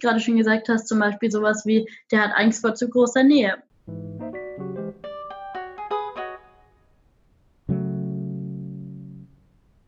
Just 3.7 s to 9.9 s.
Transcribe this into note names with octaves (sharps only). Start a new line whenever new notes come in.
G#2 E3
A#3 D#4 C5 E5
F#4 D5 B6
C#3 F#3 F#4 G4
E3 G#3 G4 C5
D5
G5
F#4 C#5
G#4
G#4 B4 D#6
F#4 C#5 D#5 C#6
C#3 F#3 A3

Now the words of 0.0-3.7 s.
gerade schon gesagt hast, zum Beispiel sowas wie, der hat Angst vor zu großer Nähe.